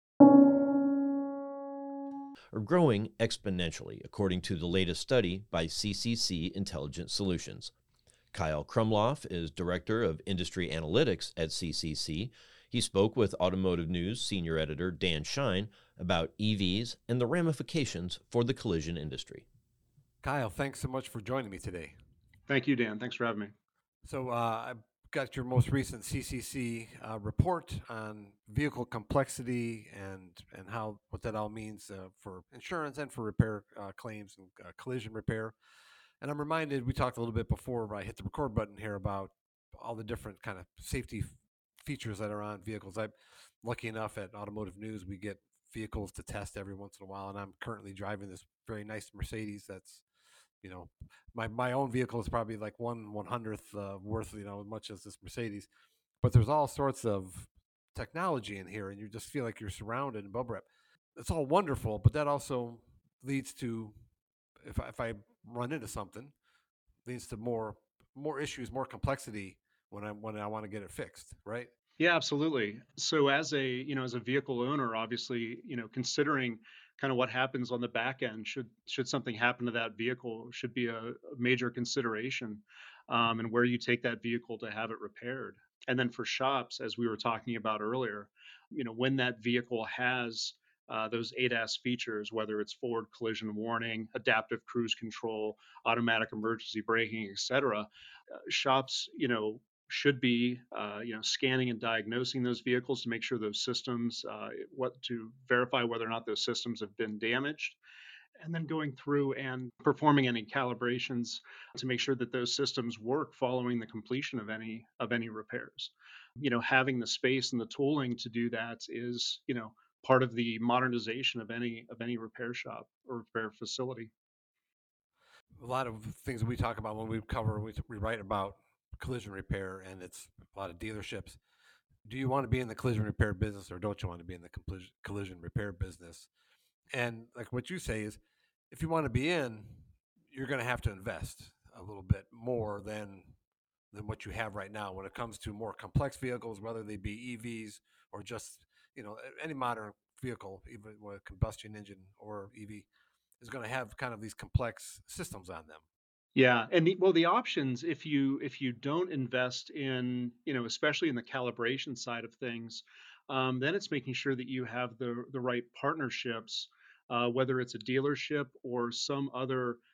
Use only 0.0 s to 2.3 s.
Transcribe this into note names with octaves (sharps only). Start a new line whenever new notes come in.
C#4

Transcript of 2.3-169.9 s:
are growing exponentially, according to the latest study by CCC Intelligent Solutions. Kyle Krumlauf is Director of Industry Analytics at CCC. He spoke with Automotive News senior editor Dan Shine about EVs and the ramifications for the collision industry. Kyle, thanks so much for joining me today. Thank you, Dan. Thanks for having me. So, uh, got your most recent CCC uh, report on vehicle complexity and and how what that all means uh, for insurance and for repair uh, claims and uh, collision repair. And I'm reminded we talked a little bit before I hit the record button here about all the different kind of safety features that are on vehicles. I'm lucky enough at Automotive News we get vehicles to test every once in a while, and I'm currently driving this very nice Mercedes that's you know, my my own vehicle is probably like one one hundredth uh, worth, you know, as much as this Mercedes. But there's all sorts of technology in here, and you just feel like you're surrounded in bubble wrap. It's all wonderful, but that also leads to if I, if I run into something, leads to more more issues, more complexity when I when I want to get it fixed, right? Yeah, absolutely. So as a, you know, as a vehicle owner, obviously, you know, considering kind of what happens on the back end should should something happen to that vehicle should be a, major consideration um, and where you take that vehicle to have it repaired. And then for shops as we were talking about earlier you know when that vehicle has uh, those ADAS features, whether it's forward collision warning, adaptive cruise control, automatic emergency braking, et cetera, uh, shops, you know, should be uh, you know scanning and diagnosing those vehicles to make sure those systems uh, what to verify whether or not those systems have been damaged. And then going through and performing any calibrations to make sure that those systems work following the completion of any of any repairs. You know having the space and the tooling to do that is you know part of the modernization of any of any repair shop or repair facility. A lot of things we talk about when we cover we, we write about collision repair and it's a lot of dealerships. Do you want to be in the collision repair business or don't you want to be in the collision repair business? And like what you say is if you want to be in you're going to have to invest a little bit more than than what you have right now when it comes to more complex vehicles whether they be evs or just you know any modern vehicle even with a combustion engine or ev is going to have kind of these complex systems on them yeah, and the, well, the options if you if you don't invest in you know especially in the calibration side of things, um, then it's making sure that you have the the right partnerships, uh, whether it's a dealership or some other